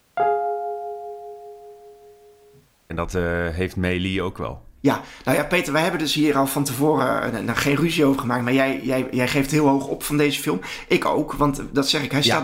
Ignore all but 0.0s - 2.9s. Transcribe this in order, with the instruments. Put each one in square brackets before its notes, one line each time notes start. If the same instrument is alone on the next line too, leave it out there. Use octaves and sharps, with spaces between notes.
[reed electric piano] G#4 F5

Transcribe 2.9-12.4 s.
En dat uh, heeft Melie ook wel. Ja, nou ja, Peter, wij hebben dus hier al van tevoren uh, nou, geen ruzie over gemaakt. Maar jij, jij, jij geeft heel hoog op van deze film. Ik ook, want dat zeg ik, hij staat ja.